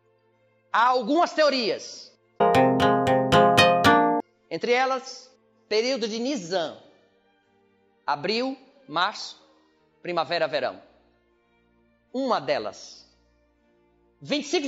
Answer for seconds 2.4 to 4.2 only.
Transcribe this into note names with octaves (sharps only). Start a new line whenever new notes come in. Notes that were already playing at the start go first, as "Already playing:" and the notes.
Already playing: F3 G#3 A#4
C3
F3 G#3
C3
F3 G#3
F3 D#5
A#3 D4